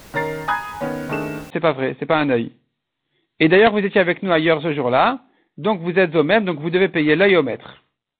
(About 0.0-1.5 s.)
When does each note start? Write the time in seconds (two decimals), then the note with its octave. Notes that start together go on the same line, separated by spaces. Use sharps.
0.14 D#3 C#4 A#4 A#5 A6 C7
0.48 G#5 A#5 B5 D#6 F#6 G#6
0.81 D#3 B3 C#4
1.08 F#1 D#3 A3 D4 G#4 E7